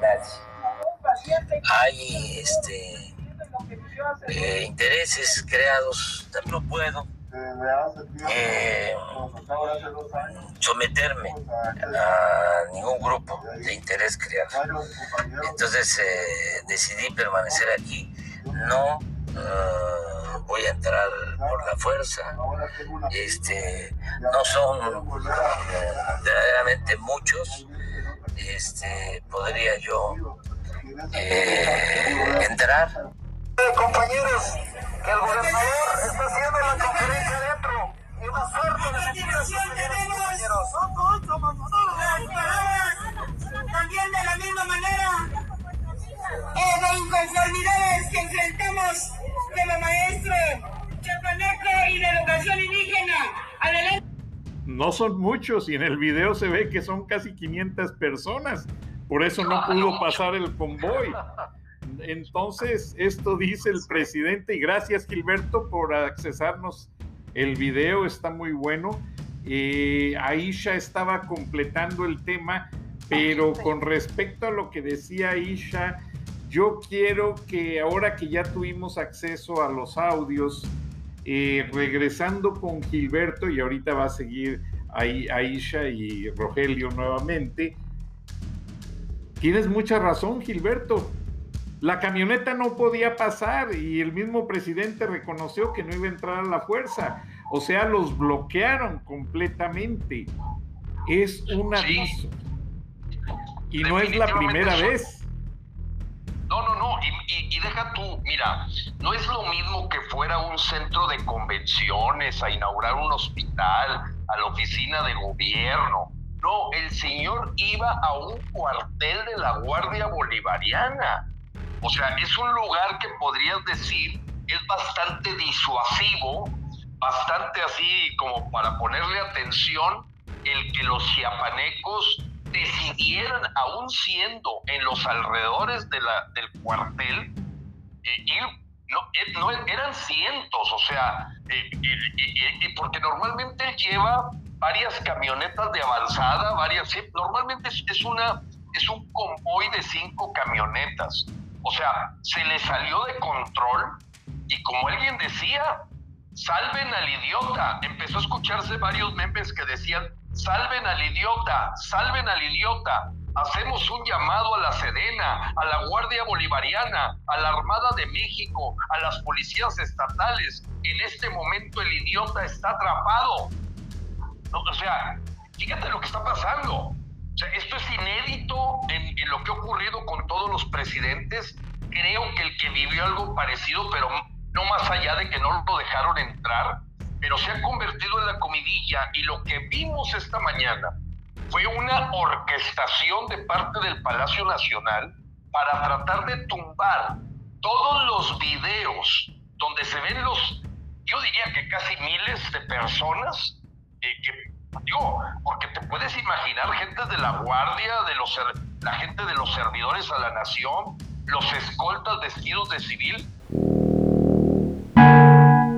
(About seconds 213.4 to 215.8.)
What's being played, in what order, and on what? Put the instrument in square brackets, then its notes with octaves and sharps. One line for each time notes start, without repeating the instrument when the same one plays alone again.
[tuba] D#1
[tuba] D3 [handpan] A#3 [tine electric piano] F#5 G#5 B5